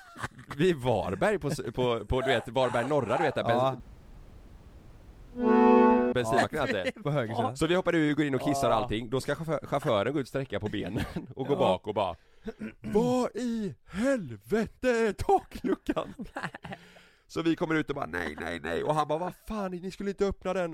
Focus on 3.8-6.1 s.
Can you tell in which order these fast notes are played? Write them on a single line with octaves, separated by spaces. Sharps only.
B3 A3 F#4